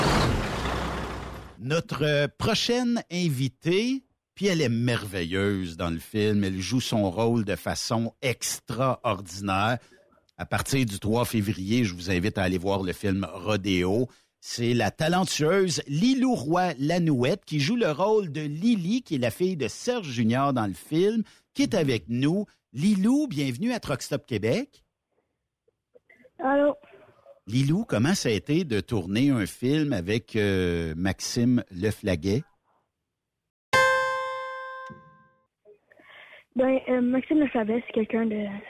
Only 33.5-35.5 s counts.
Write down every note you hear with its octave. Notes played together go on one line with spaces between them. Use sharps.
C5 A5